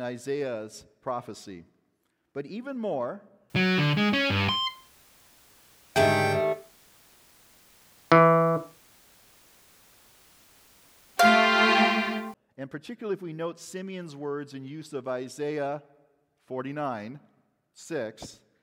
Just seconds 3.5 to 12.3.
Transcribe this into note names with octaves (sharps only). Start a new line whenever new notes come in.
F#3
D3
G#3
C#4
G2
C6
G#2 D3 D#3 G3 A3 G#4 E5 G5
E3
A3 F4 G4 F5